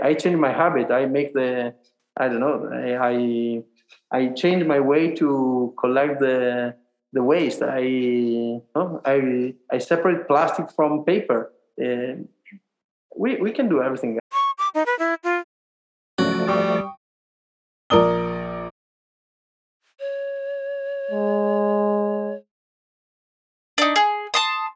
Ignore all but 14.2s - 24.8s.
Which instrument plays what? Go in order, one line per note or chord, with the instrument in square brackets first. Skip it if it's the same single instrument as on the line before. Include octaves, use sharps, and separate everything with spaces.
[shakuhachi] C#6
D6
D#4
B4
E4
F4
[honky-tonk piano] C#3 F#3 [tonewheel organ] F3 A3 D5 [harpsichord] F#4
[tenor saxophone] G3 [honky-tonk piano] G5 C#6 D#6
[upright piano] A#1 A#4 D5 D#6 G7
[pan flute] C#5
[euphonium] G#3
[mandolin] D4 D#4
G#4
A5 C6 D#6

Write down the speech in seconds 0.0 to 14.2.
I change my habit. I make the I don't know. I I, I change my way to collect the the waste. I I I separate plastic from paper. Uh, we, we can do everything.